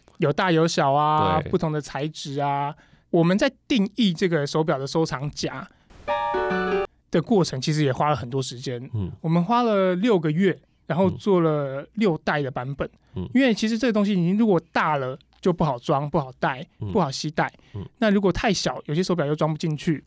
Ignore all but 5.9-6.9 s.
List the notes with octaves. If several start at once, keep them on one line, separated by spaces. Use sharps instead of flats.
D5 G#5 A#5
F#4 A4
F#3 D5 E6 F#6
G4 G#4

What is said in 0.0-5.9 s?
有大有小啊，不同的材质啊。我们在定义这个手表的收藏夹